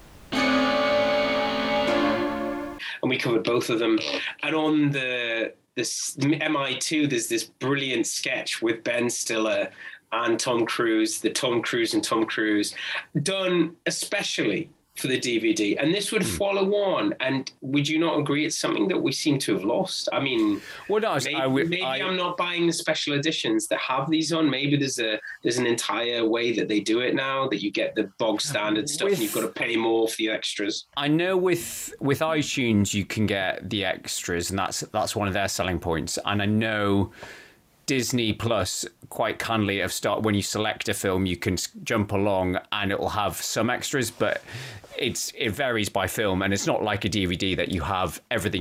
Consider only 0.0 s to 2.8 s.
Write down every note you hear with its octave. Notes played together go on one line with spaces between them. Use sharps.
A3 C4 C#4 D5 G#5 D#6 F#6 C#7
D4 F4 C#5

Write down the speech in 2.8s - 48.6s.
And we covered both of them. And on the this MI2 there's this brilliant sketch with Ben Stiller and Tom Cruise the Tom Cruise and Tom Cruise done especially for the DVD, and this would Hmm. follow on. And would you not agree? It's something that we seem to have lost. I mean, Well, no, maybe, I would- maybe I- I'm not buying the special editions that have these on. Maybe there's a there's an entire way that they do it now that you get the bog standard stuff, and you've got to pay more for the extras. I know with with iTunes you can get the extras, and that's that's one of their selling points. And I know Disney Plus quite kindly have start when you select a film, you can jump along and it will have some extras, but it's it varies by film, and it's not like a DVD that you have everything.